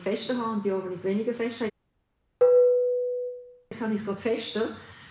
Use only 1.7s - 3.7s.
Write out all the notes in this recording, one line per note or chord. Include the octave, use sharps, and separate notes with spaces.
B4